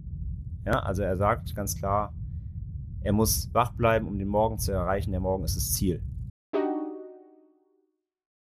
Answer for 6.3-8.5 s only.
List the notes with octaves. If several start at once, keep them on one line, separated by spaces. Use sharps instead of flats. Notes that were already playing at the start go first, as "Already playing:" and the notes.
D4 D#4 F#4 G4 D#5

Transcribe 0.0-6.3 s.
Ja, also er sagt ganz klar, er muss wach bleiben, um den Morgen zu erreichen. Der Morgen ist das Ziel.